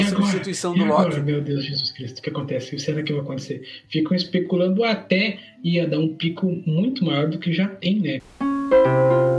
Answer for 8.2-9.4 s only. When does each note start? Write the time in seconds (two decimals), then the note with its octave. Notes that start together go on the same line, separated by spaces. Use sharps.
8.41 C#4
8.71 E4 C5
8.85 C3
9.10 F4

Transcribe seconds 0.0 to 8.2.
substituição E do agora, Loki. Meu Deus, Jesus Cristo, o que acontece? Será que vai acontecer? Ficam especulando até ia dar um pico muito maior do que já tem, né?